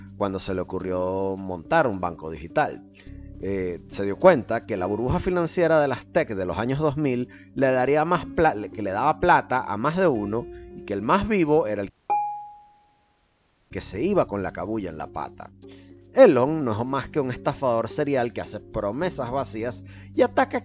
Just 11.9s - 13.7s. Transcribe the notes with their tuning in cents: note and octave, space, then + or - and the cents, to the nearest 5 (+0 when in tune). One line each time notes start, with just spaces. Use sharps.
G#5 -5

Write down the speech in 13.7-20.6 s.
que se iba con la cabulla en la pata. Elon no es más que un estafador serial que hace promesas vacías y ataca a